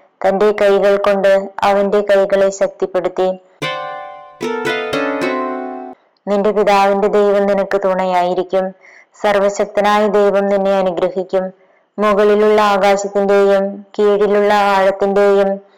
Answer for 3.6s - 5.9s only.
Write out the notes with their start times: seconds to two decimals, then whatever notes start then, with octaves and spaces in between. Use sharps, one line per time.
3.62 C5 D5 F#5 G5
4.41 B3 A4 A#4
4.65 A4 B4 D#5 F5
4.93 C#4 D4 A4 D#5
5.21 C4 F#4 E5